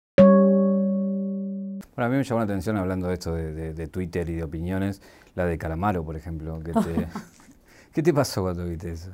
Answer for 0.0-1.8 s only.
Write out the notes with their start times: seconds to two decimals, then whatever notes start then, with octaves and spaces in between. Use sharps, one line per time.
0.18 G3 C#5